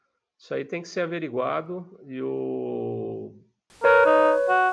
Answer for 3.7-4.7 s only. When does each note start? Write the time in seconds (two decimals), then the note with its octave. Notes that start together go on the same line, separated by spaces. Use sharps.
3.84 A#4 B4 C#5
4.06 D#4
4.49 F#4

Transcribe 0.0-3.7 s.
Isso aí tem que ser averiguado e o.